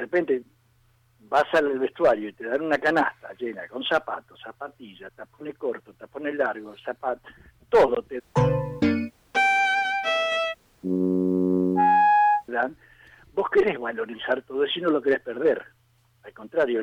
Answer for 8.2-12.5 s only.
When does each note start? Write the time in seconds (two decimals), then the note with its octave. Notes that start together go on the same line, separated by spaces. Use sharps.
8.36 A#1 B2 D3 B4 C5 A5
8.82 F#2 A#3 D4 C#7 D#7
9.36 G5
10.04 E5
10.85 F#2
11.78 G#5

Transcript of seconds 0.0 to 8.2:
repente vas al vestuario y te dan una canasta llena con zapatos, zapatillas, tapones cortos, tapones largos, zapatos, todo te